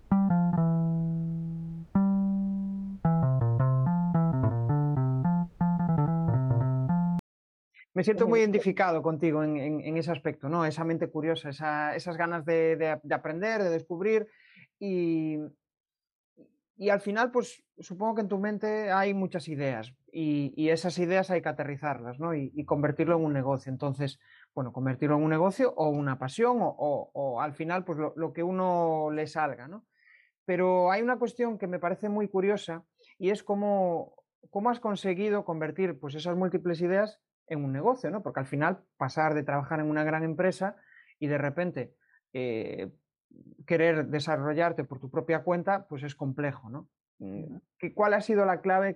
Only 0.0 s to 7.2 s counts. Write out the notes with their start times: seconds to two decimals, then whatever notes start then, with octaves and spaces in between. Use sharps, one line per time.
0.12 G3
0.30 F3
0.53 F3
0.57 E3
1.95 G3
3.05 E3
3.23 C3
3.41 A#2
3.59 C3
3.86 F3
4.14 E3
4.33 C3
4.43 A2
4.51 A#2
4.69 D3
4.97 C3
5.24 F3
5.61 F3
5.79 F3
5.89 E3
5.98 D3
6.08 E3
6.28 A#2
6.34 C3
6.50 A#2
6.61 C3
6.89 F3